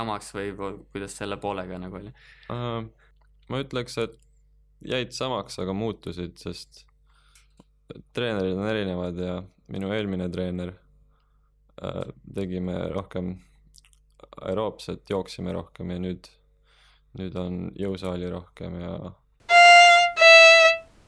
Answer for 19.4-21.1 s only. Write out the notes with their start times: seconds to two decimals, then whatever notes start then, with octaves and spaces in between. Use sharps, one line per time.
19.51 F5
20.19 E5